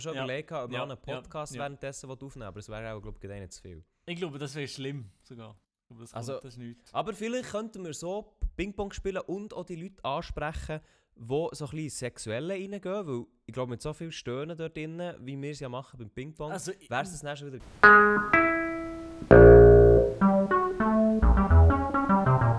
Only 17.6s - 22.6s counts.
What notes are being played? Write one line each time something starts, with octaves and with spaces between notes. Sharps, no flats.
G#3
E4
A#1
G3
F#4
A3
A#1
G3
E2
C#4
C#4
G3
C3
A#2